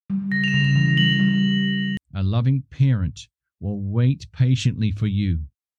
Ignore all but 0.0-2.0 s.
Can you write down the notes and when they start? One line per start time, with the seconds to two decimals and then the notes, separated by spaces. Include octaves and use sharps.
0.10 G3
0.31 C#3 A#6
0.44 F7
0.48 E7
0.54 C#3
0.64 F7
0.76 E3
0.97 G3 F#7
1.19 G3